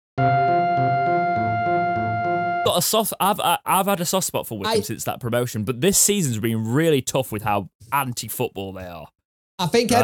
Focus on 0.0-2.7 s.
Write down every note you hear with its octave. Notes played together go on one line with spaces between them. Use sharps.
C3 F5
F3
C3
F3
A2
F3
A2
F3